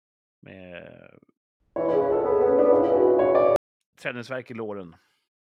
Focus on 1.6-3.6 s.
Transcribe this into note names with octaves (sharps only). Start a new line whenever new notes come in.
E3 C#5
C#3 C#5
B4
C#2 A4
B3 G#4
B3
C#4
B3 D4
C#2 E4
E3
F#4
C#2
E3 C#5
C#3 D5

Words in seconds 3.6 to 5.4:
träningsvärk i låren